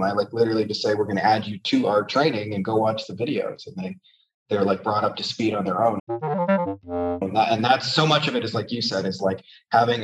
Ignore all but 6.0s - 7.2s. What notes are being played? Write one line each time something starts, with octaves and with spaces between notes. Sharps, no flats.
A#2
D#3
D3
G3
F3
G3
F3
G2
F2